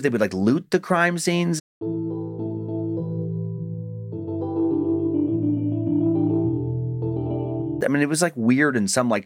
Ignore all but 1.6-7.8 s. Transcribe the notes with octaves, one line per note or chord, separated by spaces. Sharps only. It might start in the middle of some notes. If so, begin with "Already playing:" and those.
A2 E3 E4 A4
G4 B4
A2 E3 E4 A4
E4 A4
A2 E3 G4 B4
A2 E3
G2 D3 E4 A4
E4 A4
G4 B4
E4 A4
G2 D3 D4 G4
E4
E4
D4
A2 E3 E4
D4
D4
E4
A2 E3 D4
E4
D4 G4
E4 A4
E2 B2
E2 B2 E4 A4
D4 G4
E4
D4 G4
E4
D3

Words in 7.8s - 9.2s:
I mean, it was like weird in some like